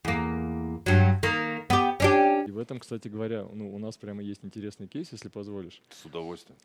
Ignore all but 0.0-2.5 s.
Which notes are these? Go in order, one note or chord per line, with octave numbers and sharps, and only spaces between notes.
E2 A#3
G2 F#3
D#3 A#3
B3 G4
C#4 D4 G4